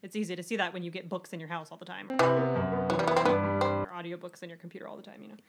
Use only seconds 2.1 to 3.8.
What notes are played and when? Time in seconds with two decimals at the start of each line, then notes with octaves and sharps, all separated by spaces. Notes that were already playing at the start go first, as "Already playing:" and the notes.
Already playing: C4
2.19 C3 E3
2.36 B3
2.55 F#2
2.72 B3
2.90 E3 F#3
2.99 G3
3.07 B3 E4
3.16 C4
3.25 G2 B3
3.43 G3
3.61 C4